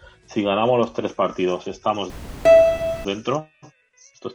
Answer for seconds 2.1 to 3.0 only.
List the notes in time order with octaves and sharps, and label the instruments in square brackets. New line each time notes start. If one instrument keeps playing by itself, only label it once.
[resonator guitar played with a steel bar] E5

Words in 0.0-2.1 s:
Si ganamos los tres partidos, estamos